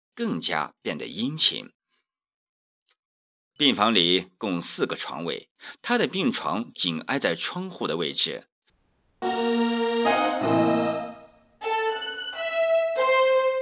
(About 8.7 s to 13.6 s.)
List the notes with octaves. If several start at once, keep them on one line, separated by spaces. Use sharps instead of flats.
A#3 F#4 A#4 A#5
C4 D#4 D#5 F5 F#5 G#5
A2 C3 E3 A#3 D#5 E6
A4
F#6
E5
C5